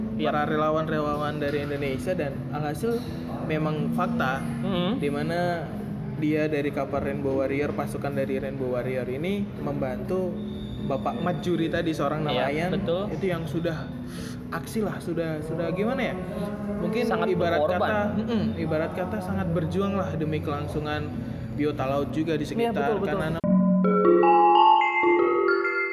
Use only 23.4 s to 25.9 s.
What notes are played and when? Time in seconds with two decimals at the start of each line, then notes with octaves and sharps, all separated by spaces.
23.44 F#3
23.84 G#4
24.05 F4
24.23 G#5
24.55 A5
24.81 C7
25.03 F4
25.19 G4
25.48 F6
25.64 C7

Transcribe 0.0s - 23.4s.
Iya. para relawan-relawan dari Indonesia dan alhasil memang fakta Mhm. di mana dia dari kapal Rainbow Warrior, pasukan dari Rainbow Warrior ini membantu Bapak Majuri tadi seorang Iya, nelayan betul. itu yang sudah aksi lah sudah sudah gimana ya mungkin Sangat ibarat berkorban. kata Mm-mm, ibarat kata sangat berjuang lah demi kelangsungan biota laut juga di Iya, sekitar betul, betul, karena betul.